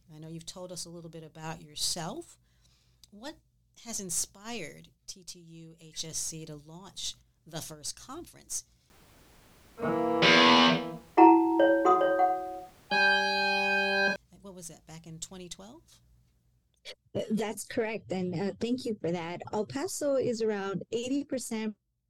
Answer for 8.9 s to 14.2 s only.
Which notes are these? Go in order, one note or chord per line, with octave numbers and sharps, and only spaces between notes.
E3 A#3
E2
E4 F#4 F#5 A5 A#5
C#5
F#4 F#5 C6 D#6
C#5
F#5
G3 G#5 G6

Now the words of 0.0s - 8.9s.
I know you've told us a little bit about yourself. What has inspired TTU HSC to launch the first conference?